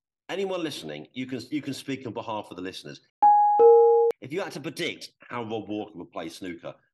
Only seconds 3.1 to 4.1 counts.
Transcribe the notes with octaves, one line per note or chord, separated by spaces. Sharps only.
G#5
A#4